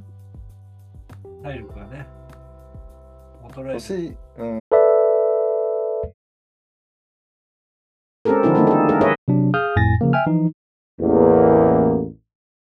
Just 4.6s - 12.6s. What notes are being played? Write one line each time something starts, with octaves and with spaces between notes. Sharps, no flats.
A4 B4 D5 E5
G#3 C4 C#4 G4 A4 A#4
D3 F3 C4 D4 E4 F#4
D#3 G3 A3 A#3 C4 D#4
G#4 A4
G#3 G#4 A#4 B4
G#4 A4 B4 C#5 D#5 E5
C3 F#3 D4
G#4 F5 D#6 F6 G6
G1 F2 A2 G#5 A6 A#6
C#3 F3 A#3
E5 G5 G#5 F6
E3 F3 D#4
A1 E2 A#3